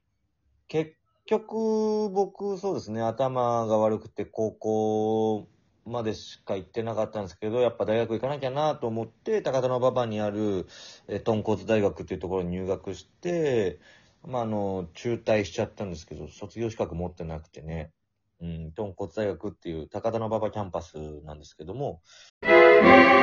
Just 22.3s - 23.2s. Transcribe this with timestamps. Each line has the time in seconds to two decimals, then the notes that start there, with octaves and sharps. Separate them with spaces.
22.46 F4 G#4 B4 E5
22.82 C4 F4 G4 C#5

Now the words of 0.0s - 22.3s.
結局、僕、そうですね、頭が悪くて高校までしか行ってなかったんですけど、やっぱ大学行かなきゃなと思って、高田馬場にある、えー豚骨大学っていうところに入学して、まあ、あの、中退しちゃったんですけど、卒業資格持ってなくてね、うん、豚骨大学っていう高田馬場キャンパスなんですけども、